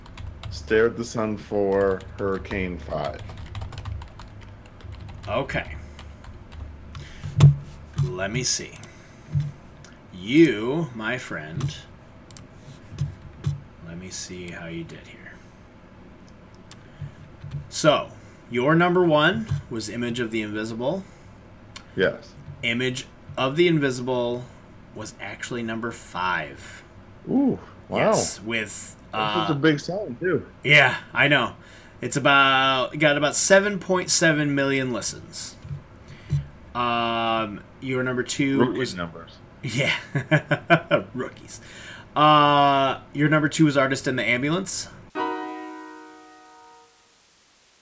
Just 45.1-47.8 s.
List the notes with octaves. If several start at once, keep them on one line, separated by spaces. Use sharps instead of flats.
D#4 F#4 A#4 A#5 B5